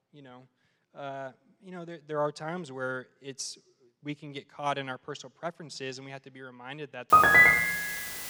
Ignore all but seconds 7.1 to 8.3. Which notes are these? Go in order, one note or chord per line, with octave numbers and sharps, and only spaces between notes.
D#6
G#6
B6
C7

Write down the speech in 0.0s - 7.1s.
You know, uh, you know, there there are times where it's we can get caught in our personal preferences, and we have to be reminded that